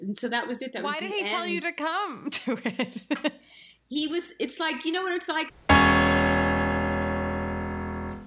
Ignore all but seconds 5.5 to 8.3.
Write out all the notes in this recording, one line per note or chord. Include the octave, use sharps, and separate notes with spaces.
E1 C#4 C#5 G#5